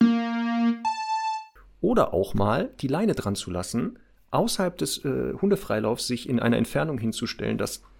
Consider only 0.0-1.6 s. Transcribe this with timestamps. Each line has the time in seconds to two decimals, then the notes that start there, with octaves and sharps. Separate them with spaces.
0.01 A#3
0.85 A5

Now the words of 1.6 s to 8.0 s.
Oder auch mal die Leine dran zu lassen, außerhalb des äh, Hundefreilaufs sich in einer Entfernung hinzustellen, dass